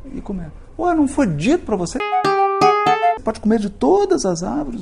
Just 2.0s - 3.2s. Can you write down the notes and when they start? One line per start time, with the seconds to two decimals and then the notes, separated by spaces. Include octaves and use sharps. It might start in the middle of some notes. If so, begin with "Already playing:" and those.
Already playing: G#4
2.12 F#5
2.24 G4
2.37 G5
2.61 G#4 F#5
2.86 A4 F#5
3.02 F5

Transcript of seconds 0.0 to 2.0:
e começa. Ué, não foi dito para você